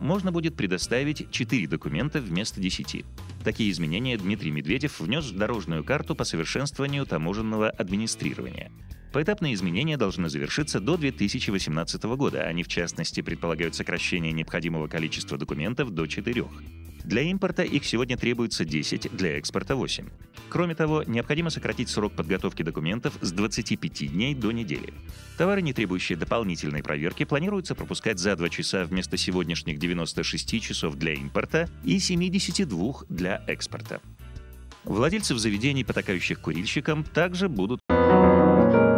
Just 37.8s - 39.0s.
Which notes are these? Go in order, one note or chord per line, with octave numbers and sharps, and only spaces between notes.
F2 B3
D#3 F#3
F2
D#3 F#3
A#2 C#4
G#3 A#4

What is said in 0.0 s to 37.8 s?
можно будет предоставить 4 документа вместо 10. Такие изменения Дмитрий Медведев внес в дорожную карту по совершенствованию таможенного администрирования. Поэтапные изменения должны завершиться до 2018 года. Они, в частности, предполагают сокращение необходимого количества документов до 4. Для импорта их сегодня требуется 10, для экспорта 8. Кроме того, необходимо сократить срок подготовки документов с 25 дней до недели. Товары, не требующие дополнительной проверки, планируется пропускать за 2 часа вместо сегодняшних 96 часов для импорта и 72 для экспорта. Владельцев заведений, потакающих курильщикам, также будут